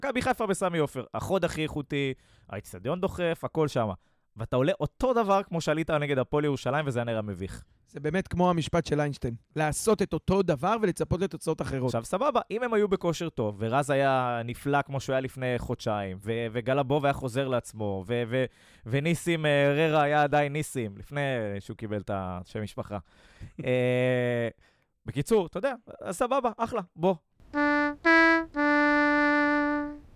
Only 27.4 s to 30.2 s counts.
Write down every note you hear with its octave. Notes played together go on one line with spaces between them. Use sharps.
D4
E4
D4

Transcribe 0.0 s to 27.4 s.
מכבי חיפה בסמי עופר, החוד הכי איכותי, האיצטדיון דוחף, הכל שמה. ואתה עולה אותו דבר כמו שעלית נגד הפועל ירושלים, וזה היה נראה מביך. זה באמת כמו המשפט של איינשטיין, לעשות את אותו דבר ולצפות לתוצאות אחרות. עכשיו, סבבה, אם הם היו בכושר טוב, ורז היה נפלא כמו שהוא היה לפני חודשיים, ו- וגלבוב היה חוזר לעצמו, ו- ו- וניסים אה, ררה היה עדיין ניסים, לפני שהוא קיבל את השם משפחה. אה, בקיצור, אתה יודע, סבבה, אחלה, בוא.